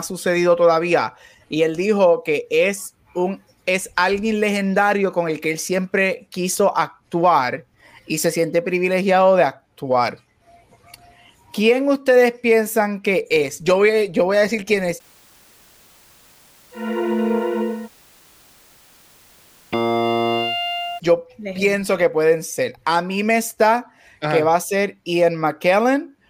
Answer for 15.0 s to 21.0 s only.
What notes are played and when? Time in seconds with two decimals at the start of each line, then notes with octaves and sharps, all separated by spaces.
16.70 A3 F4 A#4 B4 A#5
19.73 A#2 F5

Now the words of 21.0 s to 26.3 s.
Yo pienso que pueden ser. A mí me está Ajá. que va a ser Ian McKellen